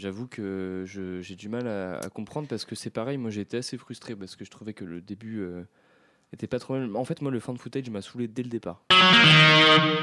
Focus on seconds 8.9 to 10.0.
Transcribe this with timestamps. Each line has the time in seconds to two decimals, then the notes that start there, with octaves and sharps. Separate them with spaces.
8.91 F#3
9.02 F#3
9.13 A#3
9.24 D#3